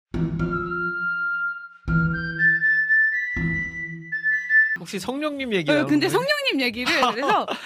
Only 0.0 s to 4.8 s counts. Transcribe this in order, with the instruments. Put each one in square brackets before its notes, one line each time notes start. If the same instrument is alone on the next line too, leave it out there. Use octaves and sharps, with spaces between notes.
[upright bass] E3
[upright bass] F3 [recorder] F6
[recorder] E6
F6
[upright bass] E3 [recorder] F6
[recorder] G6
A6
A6
A6
B6
[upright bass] E3
[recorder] A6
B6
A6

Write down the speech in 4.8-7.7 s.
혹시 성령님 얘기 어, 근데 성령님 얘기를 그래서